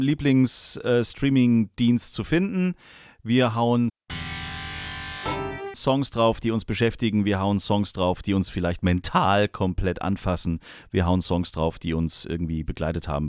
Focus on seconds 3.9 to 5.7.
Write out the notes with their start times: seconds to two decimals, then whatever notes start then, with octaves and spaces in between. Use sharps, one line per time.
4.10 D1 E2 D3 G3
5.26 F1 G2 C#3 D#4 E4 G4 A4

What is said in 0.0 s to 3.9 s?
Lieblings-Streaming-Dienst äh, zu finden. Wir hauen